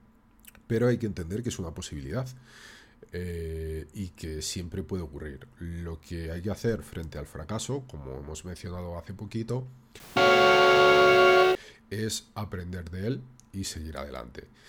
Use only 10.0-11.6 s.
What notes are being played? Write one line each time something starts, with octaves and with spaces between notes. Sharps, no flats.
F#4 A4 C#5 F5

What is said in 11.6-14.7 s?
es aprender de él y seguir adelante.